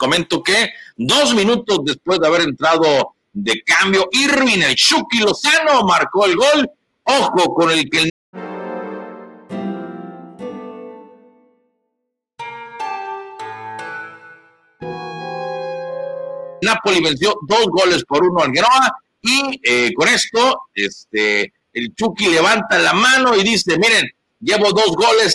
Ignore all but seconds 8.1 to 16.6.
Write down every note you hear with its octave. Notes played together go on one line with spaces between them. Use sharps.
F#3 G3 A#3 D#4 A4 C5
F3 G3 A#3 C4 E4 F4
A3 B3 D4
A#3
G4 A5
A2
E3
E3 A#3 F#4 B4 G#5
G4 C5
C#3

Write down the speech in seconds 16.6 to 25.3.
Napoli venció dos goles por uno al Genoa. Y eh, con esto, este, el Chucky levanta la mano y dice, miren, llevo dos goles